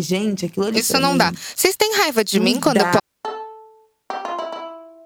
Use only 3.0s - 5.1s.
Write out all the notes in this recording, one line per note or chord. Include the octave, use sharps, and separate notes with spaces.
A4
G4
F4
E4
E4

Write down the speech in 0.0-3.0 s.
Gente, aquilo ali. Isso não mim- dá. Vocês têm raiva de mim Não quando eu dá.